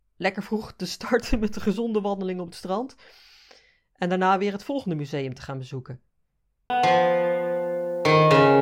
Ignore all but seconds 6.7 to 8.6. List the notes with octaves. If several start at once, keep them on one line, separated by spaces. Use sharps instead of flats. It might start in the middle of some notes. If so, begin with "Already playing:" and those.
Already playing: B3
F3
D#3
C#3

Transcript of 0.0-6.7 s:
lekker vroeg te starten met de gezonde wandeling op het strand. En daarna weer het volgende museum te gaan bezoeken.